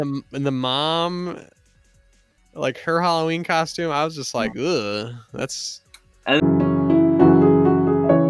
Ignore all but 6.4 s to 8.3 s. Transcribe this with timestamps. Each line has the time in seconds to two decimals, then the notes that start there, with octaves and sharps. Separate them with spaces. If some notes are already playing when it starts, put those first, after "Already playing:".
Already playing: F#2 C#3 E3
6.60 C#4
6.90 E4
7.19 F#2 C#3 E3 F#4
7.42 G#4
7.65 F#4
7.87 G#4
8.04 E5
8.09 C#3 E3 C#5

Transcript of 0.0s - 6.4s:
the and the mom like her halloween costume i was just like ugh that's And